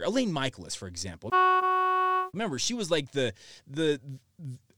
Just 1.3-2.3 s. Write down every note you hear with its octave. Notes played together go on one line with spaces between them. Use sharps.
F#4
F#4